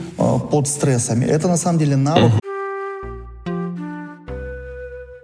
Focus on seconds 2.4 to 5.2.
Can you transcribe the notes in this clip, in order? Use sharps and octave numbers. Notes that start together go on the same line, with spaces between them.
G4
A#1
F3 G4
D4
C2 B4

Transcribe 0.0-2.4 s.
э, под стрессами. Это на самом деле навык mm-hmm.